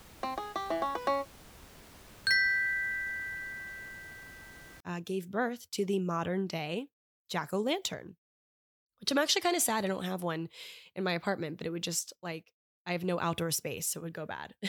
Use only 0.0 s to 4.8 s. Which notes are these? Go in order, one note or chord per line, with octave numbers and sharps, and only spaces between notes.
C4
G#4
G4
E3
C#4
B4
C#4
G6 B6